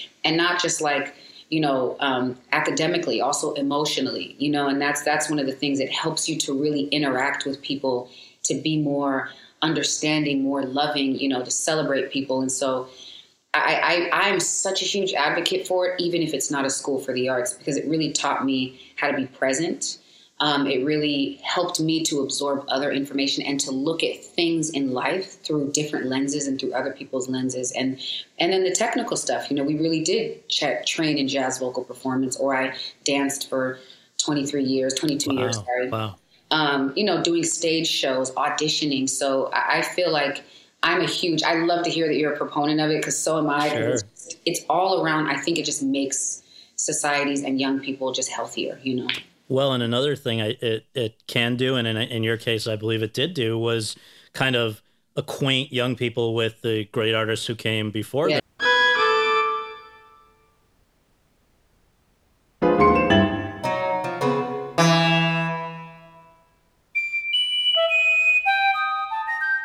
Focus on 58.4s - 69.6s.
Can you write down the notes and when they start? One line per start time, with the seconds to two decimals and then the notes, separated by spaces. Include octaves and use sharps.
58.60 B4 G#6
58.97 A4 D6
62.62 F3 G#3 D4 F4 G#4 B4
62.78 D#2 G#3 C6 C#7
62.94 C5 E7
63.10 G2 E4 G5 G#6 A6 F#7
63.64 F#3 D#4
64.04 F3
64.21 C#3 B3 C4 B4
64.78 E3
66.95 D7
67.33 F#7
67.76 E5
67.89 D#7
68.46 G5
68.74 D#6
69.11 A5
69.27 A#6
69.41 G6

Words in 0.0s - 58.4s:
and not just like, you know, um, academically, also emotionally, you know, and that's that's one of the things that helps you to really interact with people, to be more understanding, more loving, you know, to celebrate people. And so I, I, I'm such a huge advocate for it, even if it's not a school for the arts, because it really taught me how to be present um, it really helped me to absorb other information and to look at things in life through different lenses and through other people's lenses. And and then the technical stuff, you know, we really did check, train in jazz vocal performance, or I danced for 23 years, 22 wow. years, sorry. Wow. Um, you know, doing stage shows, auditioning. So I, I feel like I'm a huge. I love to hear that you're a proponent of it because so am I. Sure. It's, it's all around. I think it just makes societies and young people just healthier. You know. Well, and another thing I, it it can do, and in, in your case, I believe it did do, was kind of acquaint young people with the great artists who came before yes.